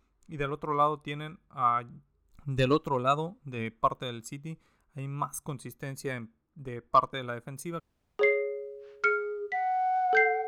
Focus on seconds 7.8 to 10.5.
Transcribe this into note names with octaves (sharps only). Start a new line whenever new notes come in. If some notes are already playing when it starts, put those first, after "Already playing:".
G#4 C#5 C7
G#4 F6 C#7
F#5 B6
A4 G6 C7